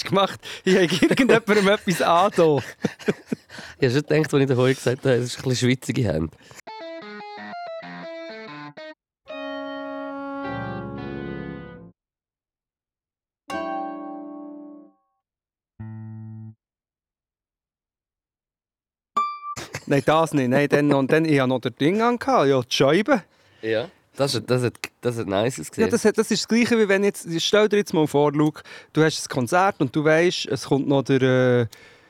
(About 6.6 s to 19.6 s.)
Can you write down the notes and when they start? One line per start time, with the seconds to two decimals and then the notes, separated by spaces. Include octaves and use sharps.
6.68 A4
6.81 E4
7.02 G#3
7.20 G#4
7.38 G#2
7.53 F5
7.67 E5
7.83 F2
8.03 E4
8.29 A3
8.48 D3
8.78 D#4
9.30 C#4 D#5
10.45 C#2 A#2 F3 G3 G4
10.98 A1 F3 B3
13.50 F#3 G#3 D4 E4 C#5 G5
15.80 A2
19.17 D6